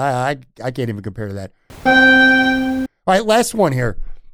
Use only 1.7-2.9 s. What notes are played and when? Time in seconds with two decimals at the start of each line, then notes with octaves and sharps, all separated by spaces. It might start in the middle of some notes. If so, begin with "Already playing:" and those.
1.85 C4 G5